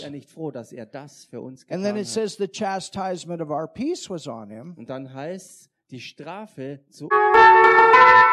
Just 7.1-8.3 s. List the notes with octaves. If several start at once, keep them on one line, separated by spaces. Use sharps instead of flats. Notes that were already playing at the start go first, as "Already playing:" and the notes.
Already playing: F#4 G#4
A4
A4
A4
B4